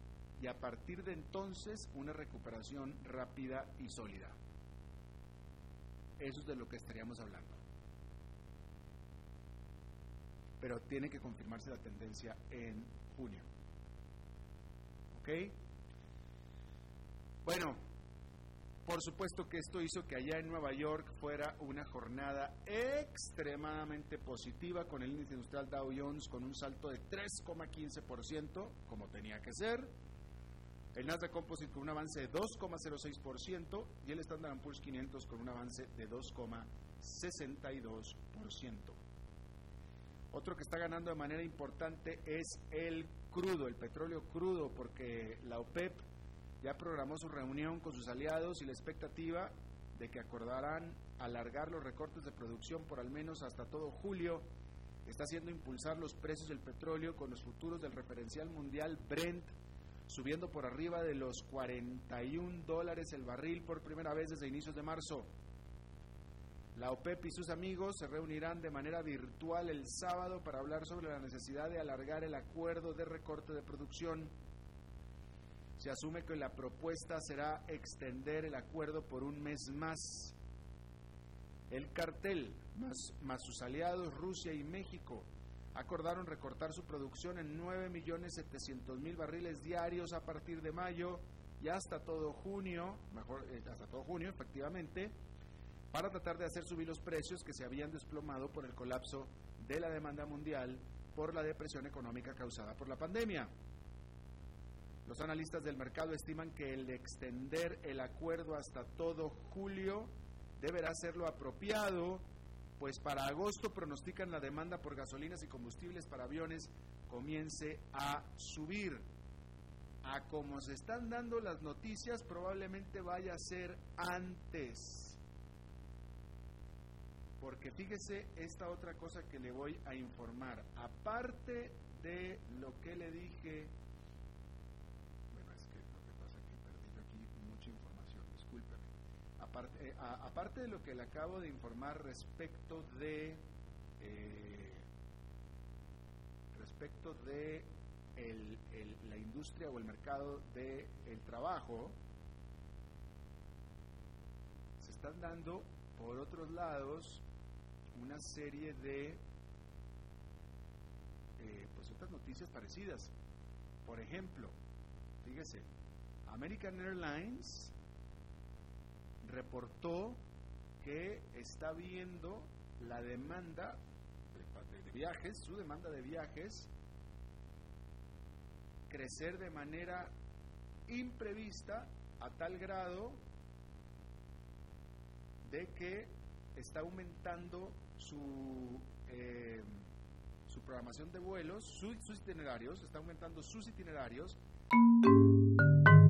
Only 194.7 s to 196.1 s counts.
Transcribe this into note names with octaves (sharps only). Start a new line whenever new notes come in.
A#3 B5
G#2 C#4 G4
D3
G#2 D#3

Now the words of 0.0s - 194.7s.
y a partir de entonces una recuperación rápida y sólida. Eso es de lo que estaríamos hablando. Pero tiene que confirmarse la tendencia en junio. ¿Ok? Bueno, por supuesto que esto hizo que allá en Nueva York fuera una jornada extremadamente positiva con el índice industrial Dow Jones con un salto de 3,15%, como tenía que ser. El Nasdaq Composite con un avance de 2,06% y el Standard Poor's 500 con un avance de 2,62%. Otro que está ganando de manera importante es el crudo, el petróleo crudo, porque la OPEP ya programó su reunión con sus aliados y la expectativa de que acordarán alargar los recortes de producción por al menos hasta todo julio está haciendo impulsar los precios del petróleo con los futuros del referencial mundial Brent subiendo por arriba de los 41 dólares el barril por primera vez desde inicios de marzo. La OPEP y sus amigos se reunirán de manera virtual el sábado para hablar sobre la necesidad de alargar el acuerdo de recorte de producción. Se asume que la propuesta será extender el acuerdo por un mes más. El cartel, más, sus aliados Rusia y México, acordaron recortar su producción en 9.700.000 barriles diarios a partir de mayo y hasta todo junio, mejor, eh, hasta todo junio efectivamente, para tratar de hacer subir los precios que se habían desplomado por el colapso de la demanda mundial por la depresión económica causada por la pandemia. Los analistas del mercado estiman que el extender el acuerdo hasta todo julio deberá ser lo apropiado, pues para agosto pronostican la demanda por gasolinas y combustibles para aviones comience a subir. A como se están dando las noticias, probablemente vaya a ser antes porque fíjese esta otra cosa que le voy a informar. Aparte de lo que le dije, bueno, es que lo que pasa es que perdí aquí mucha información, discúlpeme. Aparte, eh, aparte de lo que le acabo de informar respecto de eh, respecto de la industria o el mercado del el trabajo, se están dando por otros lados una serie de eh, pues otras noticias parecidas. Por ejemplo, fíjese, American Airlines reportó que está viendo la demanda de, de, viajes, su demanda de viajes, crecer de manera imprevista a tal grado de que está aumentando su, eh, su programación de vuelos, sus itinerarios, está aumentando sus itinerarios